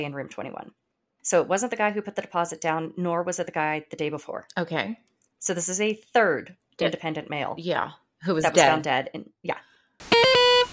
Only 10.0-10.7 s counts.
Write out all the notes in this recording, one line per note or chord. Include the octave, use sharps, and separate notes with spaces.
A#4
C5
B4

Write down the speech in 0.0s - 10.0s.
in room 21. So it wasn't the guy who put the deposit down, nor was it the guy the day before. okay. So this is a third Dead. independent male Yeah. Who was that was found dead. And yeah.